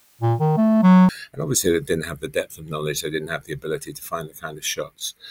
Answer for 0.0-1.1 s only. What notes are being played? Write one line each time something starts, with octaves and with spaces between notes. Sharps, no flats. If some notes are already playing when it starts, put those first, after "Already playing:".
A#2
D#3
A3
F#3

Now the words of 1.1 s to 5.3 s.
And obviously, they didn't have the depth of knowledge. They didn't have the ability to find the kind of shots.